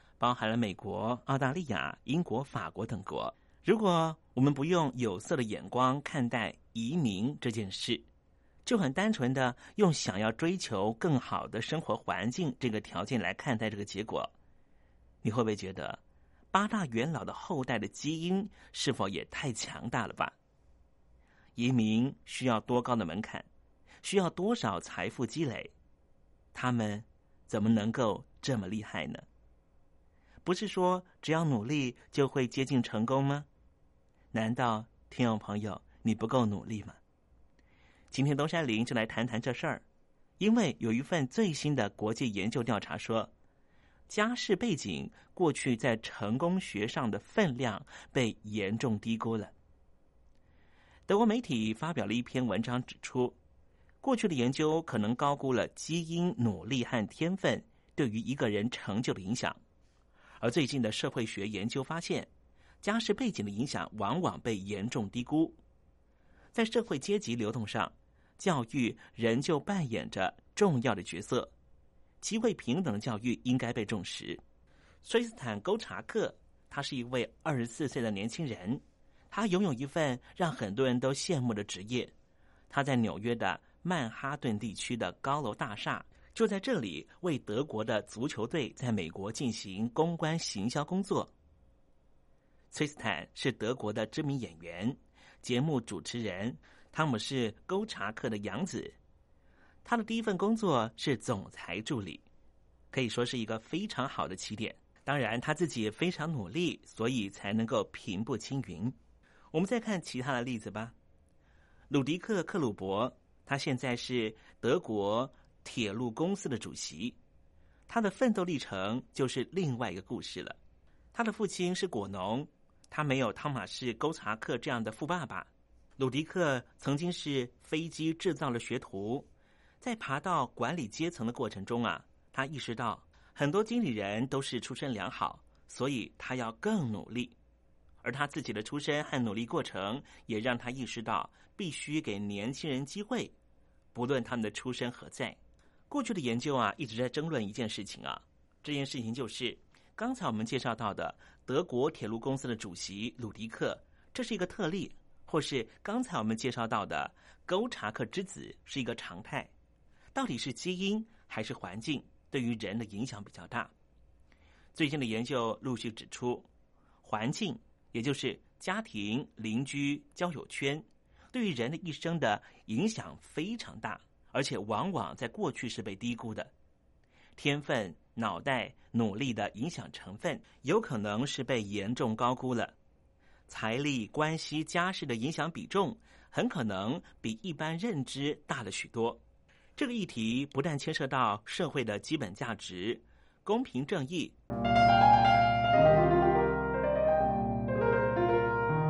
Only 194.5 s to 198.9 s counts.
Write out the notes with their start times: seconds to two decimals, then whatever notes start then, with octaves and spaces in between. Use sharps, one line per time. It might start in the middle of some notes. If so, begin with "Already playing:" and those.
Already playing: C2 A#2
194.65 F5
194.76 F5
194.88 G5
195.01 G#5
195.13 G5
195.25 F5
195.64 F5
195.73 C2 C3 D#3 D#5
195.85 G4
195.98 F4
196.11 F4
196.22 G4
196.35 A#4
196.74 C5
196.83 D5
196.95 D#5
197.07 G5
197.20 C2 A#2
197.68 C5
197.75 G#4
197.81 A#4
197.92 C5
198.16 F4
198.29 A#4
198.69 D#3